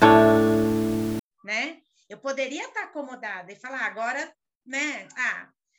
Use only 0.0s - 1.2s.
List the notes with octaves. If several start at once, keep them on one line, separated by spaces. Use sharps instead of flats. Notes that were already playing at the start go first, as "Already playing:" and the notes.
A2 A3 D4 C#5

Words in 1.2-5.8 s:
né? Eu poderia estar acomodada e falar, agora, né? Ah,